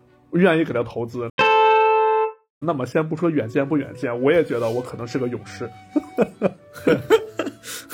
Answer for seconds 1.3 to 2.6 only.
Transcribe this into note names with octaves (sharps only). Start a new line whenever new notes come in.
A4 C5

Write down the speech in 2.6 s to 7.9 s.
那么先不说远见不远见，我也觉得我可能是个勇士。